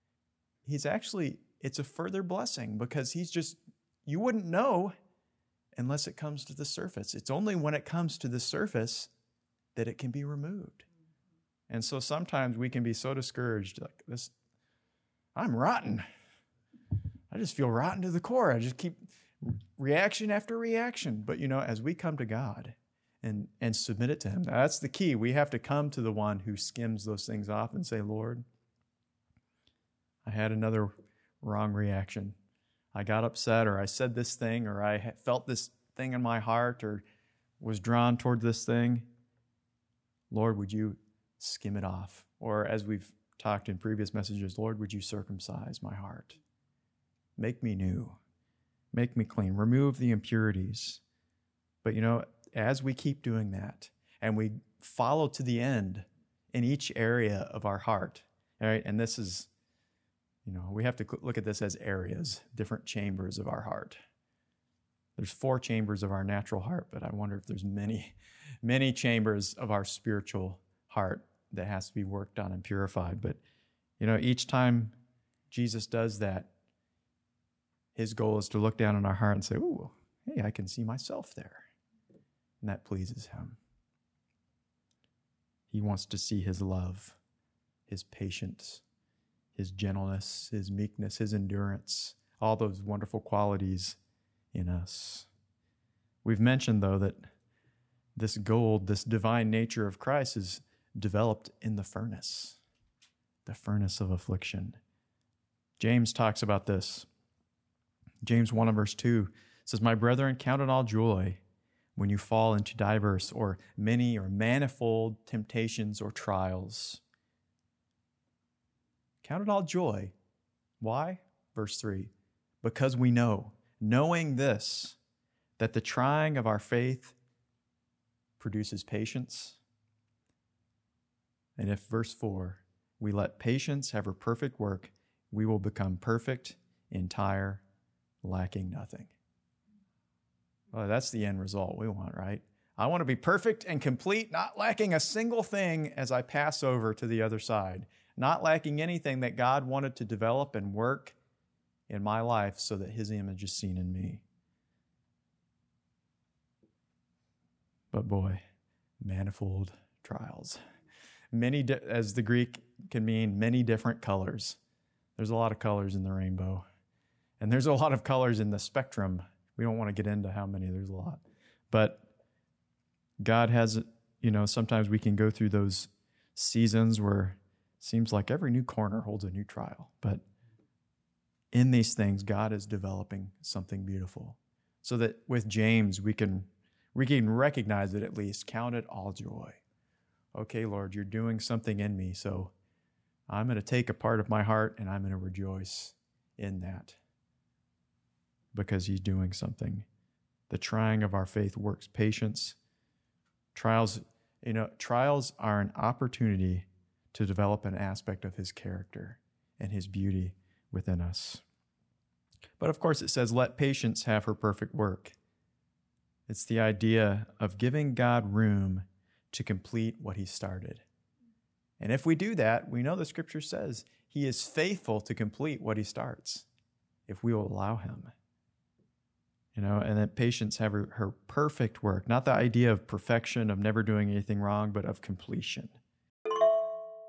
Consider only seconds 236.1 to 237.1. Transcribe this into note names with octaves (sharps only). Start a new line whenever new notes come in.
A4
C6
C#6
E5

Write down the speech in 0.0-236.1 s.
He's actually, it's a further blessing because He's just, you wouldn't know unless it comes to the surface. It's only when it comes to the surface that it can be removed. And so sometimes we can be so discouraged, like this, I'm rotten. I just feel rotten to the core. I just keep reaction after reaction. But you know, as we come to God and, and submit it to Him, that's the key. We have to come to the one who skims those things off and say, Lord, I had another wrong reaction. I got upset, or I said this thing, or I felt this thing in my heart, or was drawn toward this thing. Lord, would you skim it off. Or as we've talked in previous messages, Lord, would you circumcise my heart? Make me new. Make me clean. Remove the impurities. But you know, as we keep doing that and we follow to the end in each area of our heart, all right, and this is, you know, we have to look at this as areas, different chambers of our heart. There's four chambers of our natural heart, but I wonder if there's many, many chambers of our spiritual heart that has to be worked on and purified. But, you know, each time Jesus does that, his goal is to look down in our heart and say, Ooh, hey, I can see myself there. And that pleases him. He wants to see his love, his patience, his gentleness, his meekness, his endurance, all those wonderful qualities in us. We've mentioned, though, that this gold, this divine nature of Christ is developed in the furnace, the furnace of affliction. James talks about this. James 1 and verse 2 says, My brethren, count it all joy when you fall into diverse or many or manifold temptations or trials. Count it all joy. Why? Verse 3 Because we know, knowing this, that the trying of our faith produces patience and if, verse 4, we let patience have her perfect work, we will become perfect, entire, lacking nothing. Well, that's the end result we want, right? I want to be perfect and complete, not lacking a single thing as I pass over to the other side, not lacking anything that God wanted to develop and work in my life so that His image is seen in me. But boy, manifold trials many, di- as the Greek can mean, many different colors. There's a lot of colors in the rainbow. And there's a lot of colors in the spectrum. We don't want to get into how many, there's a lot. But God has, you know, sometimes we can go through those seasons where it seems like every new corner holds a new trial. But in these things, God is developing something beautiful so that with James we can we can recognize it at least, count it all joy. Okay, Lord, you're doing something in me, so I'm going to take a part of my heart and I'm going to rejoice in that because he's doing something. The trying of our faith works patience. Trials, you know, trials are an opportunity to develop an aspect of his character and his beauty within us. But of course, it says, let patience have her perfect work. It's the idea of giving God room to complete what He started. And if we do that, we know the scripture says He is faithful to complete what He starts if we will allow Him. You know, and that patience have her, her perfect work, not the idea of perfection, of never doing anything wrong, but of completion,